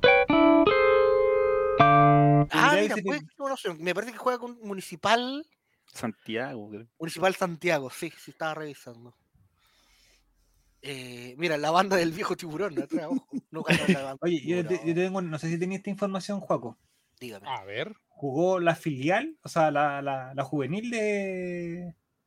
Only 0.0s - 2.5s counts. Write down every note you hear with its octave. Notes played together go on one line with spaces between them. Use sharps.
B4 C#5 G5
D4 E4
G#4 A4 C5
D3 F5 D6 G6